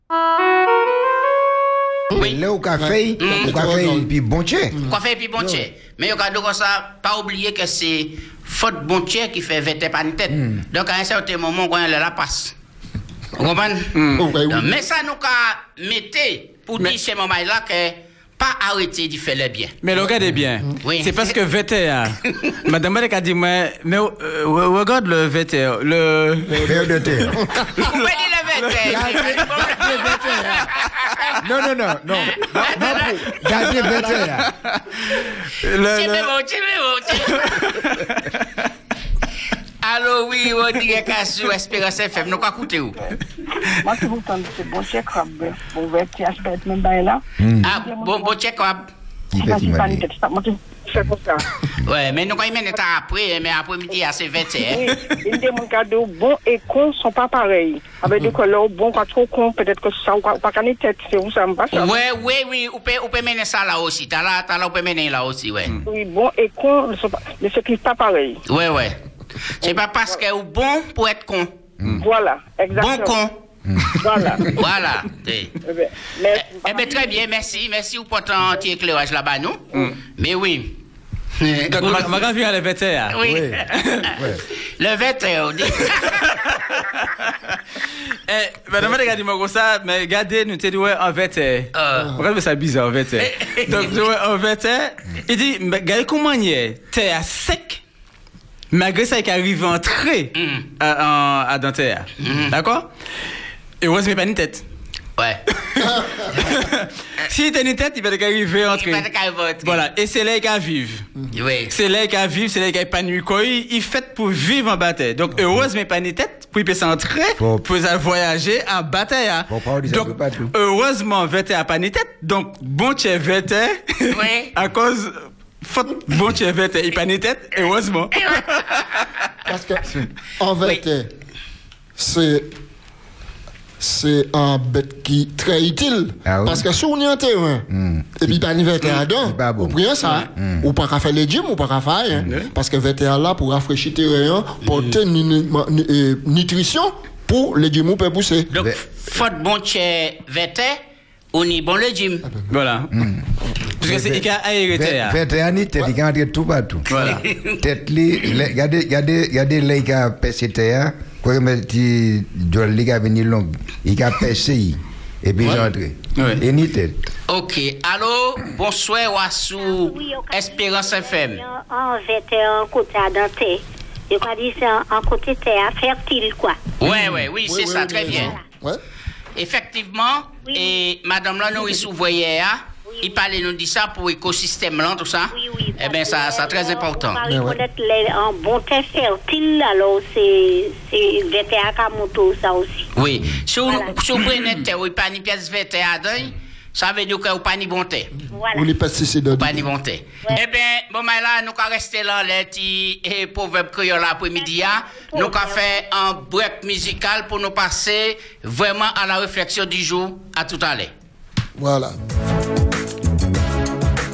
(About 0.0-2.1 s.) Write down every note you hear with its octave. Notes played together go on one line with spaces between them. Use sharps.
E4
F#4
A#4
B4
C5
C#5